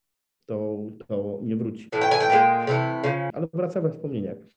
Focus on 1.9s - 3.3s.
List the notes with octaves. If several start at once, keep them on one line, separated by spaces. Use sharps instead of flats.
A2 E3
G5
G#5
G5
A#2 F3 G#3
C3 E3 A3
C#3 F3